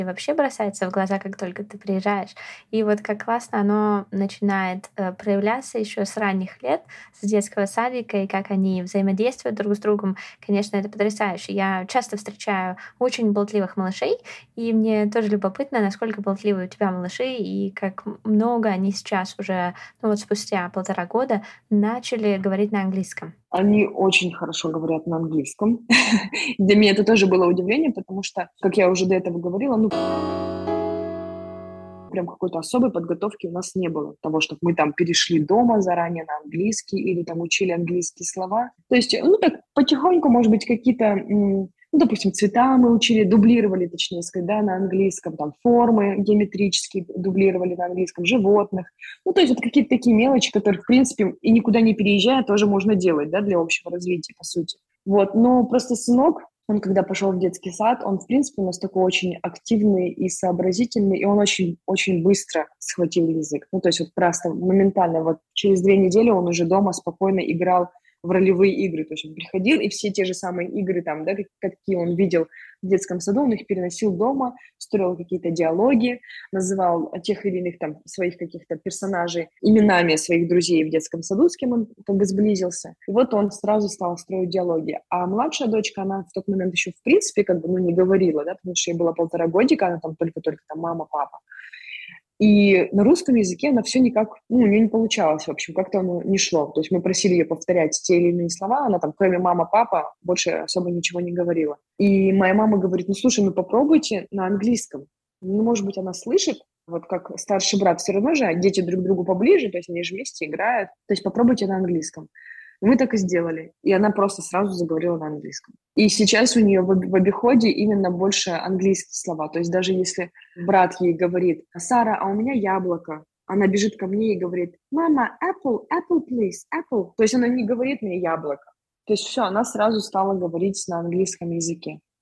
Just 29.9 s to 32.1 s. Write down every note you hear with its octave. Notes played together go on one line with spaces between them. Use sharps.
F#2 C#3 E3 B3 E4
D#4
E4
E4 G#4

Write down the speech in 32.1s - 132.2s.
прям какой-то особой подготовки у нас не было. Того, чтобы мы там перешли дома заранее на английский или там учили английские слова. То есть, ну, так потихоньку, может быть, какие-то ну, допустим, цвета мы учили, дублировали, точнее сказать, да, на английском, там, формы геометрические дублировали на английском, животных. Ну, то есть вот какие-то такие мелочи, которые, в принципе, и никуда не переезжая, тоже можно делать, да, для общего развития, по сути. Вот, но просто сынок, он когда пошел в детский сад, он, в принципе, у нас такой очень активный и сообразительный, и он очень, очень быстро схватил язык. Ну, то есть вот просто моментально, вот через две недели он уже дома спокойно играл в ролевые игры. То есть он приходил, и все те же самые игры, там, да, какие он видел в детском саду, он их переносил дома, строил какие-то диалоги, называл тех или иных там своих каких-то персонажей именами своих друзей в детском саду, с кем он как бы сблизился. И вот он сразу стал строить диалоги. А младшая дочка, она в тот момент еще в принципе как бы ну, не говорила, да, потому что ей было полтора годика, она там только-только там мама, папа. И на русском языке она все никак, ну, у нее не получалось, в общем, как-то оно не шло. То есть мы просили ее повторять те или иные слова, она там, кроме мама, папа, больше особо ничего не говорила. И моя мама говорит, ну, слушай, ну, попробуйте на английском. Ну, может быть, она слышит, вот как старший брат, все равно же дети друг к другу поближе, то есть они же вместе играют. То есть попробуйте на английском. Мы так и сделали. И она просто сразу заговорила на английском. И сейчас у нее в, обиходе именно больше английские слова. То есть даже если брат ей говорит, Сара, а у меня яблоко, она бежит ко мне и говорит, мама, apple, apple, please, apple. То есть она не говорит мне яблоко. То есть все, она сразу стала говорить на английском языке.